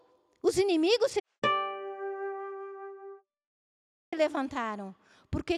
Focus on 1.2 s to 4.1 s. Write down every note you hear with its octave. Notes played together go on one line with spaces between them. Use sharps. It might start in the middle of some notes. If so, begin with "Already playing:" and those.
G4 D5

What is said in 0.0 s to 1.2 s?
os inimigos se